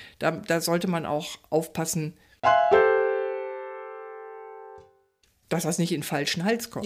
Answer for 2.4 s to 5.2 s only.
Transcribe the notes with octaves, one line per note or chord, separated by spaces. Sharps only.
E5 F5 G#5 C6 F#6
G4 A4 C5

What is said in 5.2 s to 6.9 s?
dass das nicht in falschen Hals kommt.